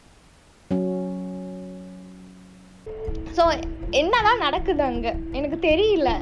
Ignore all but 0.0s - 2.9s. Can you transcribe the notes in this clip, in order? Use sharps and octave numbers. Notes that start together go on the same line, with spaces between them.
F#3 C#4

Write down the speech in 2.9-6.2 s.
ஸோ என்னதான் நடக்குது அங்கே? எனக்கு தெரியல.